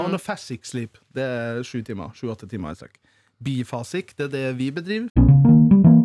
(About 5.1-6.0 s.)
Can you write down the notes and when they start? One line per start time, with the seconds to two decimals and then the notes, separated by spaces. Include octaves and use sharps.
5.16 A#1 B3 C#4
5.28 C#3
5.45 D#3 A#3
5.71 G3
5.84 E3 A#3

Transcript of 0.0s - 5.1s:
Monofasic sleep Det er sju timer, 7-8 timer i strekk Bifasic, det er det vi bedriver.